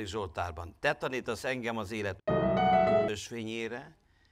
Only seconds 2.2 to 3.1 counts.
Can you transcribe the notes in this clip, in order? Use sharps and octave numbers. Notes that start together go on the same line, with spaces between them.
C2 C3 F#3 A3 D#5
E5
F#5
E5
A2 G#3 E5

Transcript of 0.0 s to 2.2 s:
Zsoltárban, te tanítasz engem az élet